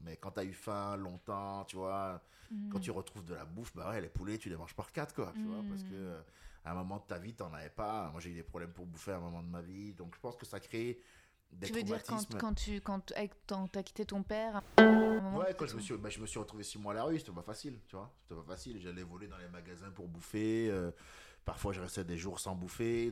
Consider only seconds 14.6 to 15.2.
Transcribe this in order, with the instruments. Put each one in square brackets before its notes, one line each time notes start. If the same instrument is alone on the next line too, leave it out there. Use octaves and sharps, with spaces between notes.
[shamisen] A3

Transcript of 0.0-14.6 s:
Mais quand t'as eu faim longtemps, tu vois, quand tu retrouves de la bouffe, bah ouais, les poulets, tu les manges par quatre, quoi, tu vois, parce que euh, à un moment de ta vie, t'en avais pas. Moi j'ai eu des problèmes pour bouffer à un moment de ma vie, donc je pense que ça crée des tu veux dire quand, quand tu quand avec ton- t'as quitté ton père à